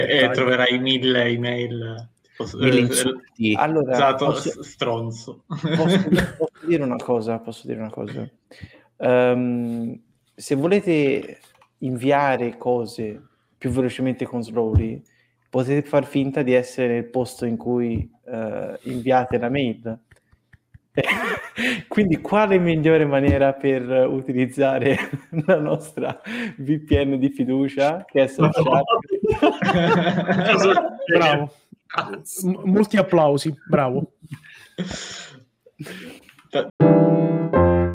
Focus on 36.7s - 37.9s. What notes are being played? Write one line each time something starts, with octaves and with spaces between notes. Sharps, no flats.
D#3 E3 G3 D4
F2 C5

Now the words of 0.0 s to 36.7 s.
e troverai mille email. Mille eh, insulti. Allora, esatto, posso, stronzo. Posso, posso, dire una cosa? Posso dire una cosa? Um, se volete inviare cose più velocemente con Slowly, potete far finta di essere nel posto in cui uh, inviate la mail. Quindi quale migliore maniera per utilizzare la nostra VPN di fiducia che è Social? bravo. M- molti applausi, bravo. T-